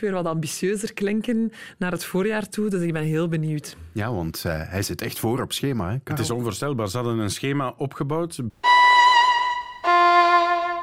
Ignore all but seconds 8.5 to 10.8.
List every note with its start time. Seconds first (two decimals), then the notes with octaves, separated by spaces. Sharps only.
8.65 B5
9.85 F4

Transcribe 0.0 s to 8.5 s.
weer wat ambitieuzer klinken naar het voorjaar toe. Dus ik ben heel benieuwd. Ja, want uh, hij zit echt voor op schema. Hè, het is onvoorstelbaar. Ze hadden een schema opgebouwd